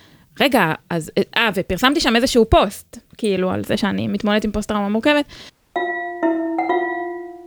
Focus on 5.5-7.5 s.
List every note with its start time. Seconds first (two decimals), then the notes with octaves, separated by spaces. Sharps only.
5.76 F4 F5
6.23 E4 E5
6.58 F#5
6.69 F4 F5